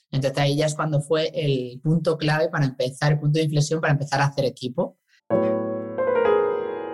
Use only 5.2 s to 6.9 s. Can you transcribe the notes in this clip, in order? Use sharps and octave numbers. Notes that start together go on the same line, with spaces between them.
A2 F#3 B3 C#5
C5
B4
A#4
G#4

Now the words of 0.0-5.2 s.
Entonces ahí ya es cuando fue el punto clave para empezar, el punto de inflexión para empezar a hacer equipo